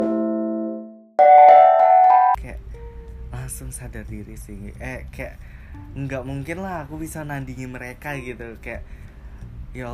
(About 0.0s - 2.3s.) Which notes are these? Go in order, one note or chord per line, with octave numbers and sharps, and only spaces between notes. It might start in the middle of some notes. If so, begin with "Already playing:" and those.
Already playing: A3 E4 G4 C5 E5
D5 F#5
A5
E5 G5
F#5 A5
A5
G5 B5